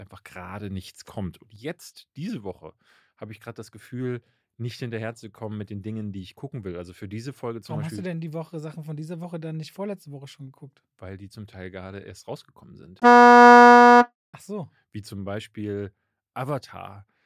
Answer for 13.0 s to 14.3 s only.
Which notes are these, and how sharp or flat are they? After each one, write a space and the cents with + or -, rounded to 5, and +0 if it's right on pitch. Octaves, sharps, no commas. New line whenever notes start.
B3 -35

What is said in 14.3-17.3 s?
Ach so. Wie zum Beispiel Avatar.